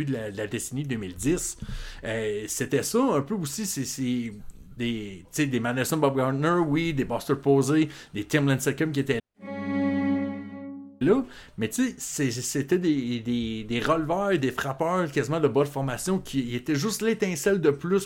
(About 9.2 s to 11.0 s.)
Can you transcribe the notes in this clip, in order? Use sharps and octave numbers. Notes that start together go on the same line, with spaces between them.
G2 G#3 C#4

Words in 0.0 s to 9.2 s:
de la, décennie 2010. Euh, C'était ça un peu aussi. C'est des, des Madison Bob Gardner, oui, des Buster Posey, des Tim Lincecum qui étaient